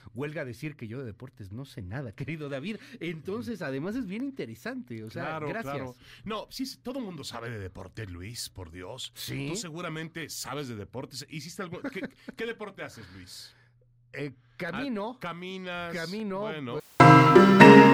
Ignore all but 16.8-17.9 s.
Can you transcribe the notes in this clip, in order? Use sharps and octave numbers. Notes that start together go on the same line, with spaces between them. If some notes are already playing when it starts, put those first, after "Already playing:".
C3 D#3 F5 B5 E6
G3
C#3 G#3 A#3 A#5 A#6 E7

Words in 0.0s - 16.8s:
Huelga decir que yo de deportes no sé nada, querido David. Entonces, además es bien interesante. O sea, gracias. Claro. No, sí, todo el mundo sabe de deporte, Luis, por Dios. Sí. Tú seguramente sabes de deportes. ¿Hiciste algo? ¿Qué, ¿qué deporte haces, Luis? Eh, camino. Ah, caminas. Camino, bueno.